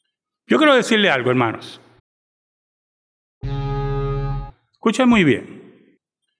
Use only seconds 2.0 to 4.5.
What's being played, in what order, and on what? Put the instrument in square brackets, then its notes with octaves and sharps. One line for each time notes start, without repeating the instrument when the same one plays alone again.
[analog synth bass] E1 [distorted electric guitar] C#3 [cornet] G#4